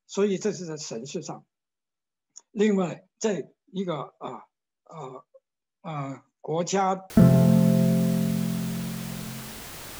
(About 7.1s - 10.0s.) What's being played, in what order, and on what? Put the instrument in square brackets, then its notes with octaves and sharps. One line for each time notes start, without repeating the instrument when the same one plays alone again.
[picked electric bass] C3 F3 A3